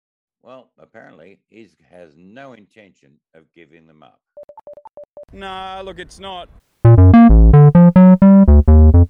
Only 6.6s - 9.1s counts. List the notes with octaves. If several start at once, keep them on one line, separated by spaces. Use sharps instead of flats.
A#2
F#2
A#3
A1
D3
F3
F#3
G3
D2
D#2
F2